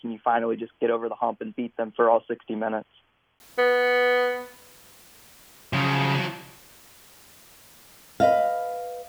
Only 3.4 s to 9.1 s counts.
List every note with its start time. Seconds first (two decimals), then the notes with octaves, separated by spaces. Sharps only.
3.58 B3
5.73 C#3 F3 F#3
8.20 B4 D#5 F5